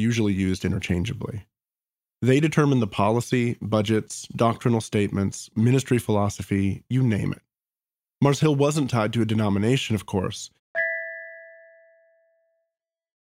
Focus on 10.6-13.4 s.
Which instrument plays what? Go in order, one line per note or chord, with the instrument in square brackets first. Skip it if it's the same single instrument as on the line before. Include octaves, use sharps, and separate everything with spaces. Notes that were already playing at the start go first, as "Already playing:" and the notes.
[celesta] E5 G#6 A6 B6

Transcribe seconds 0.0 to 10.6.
usually used interchangeably. They determine the policy, budgets, doctrinal statements, ministry philosophy, you name it. Mars Hill wasn't tied to a denomination, of course,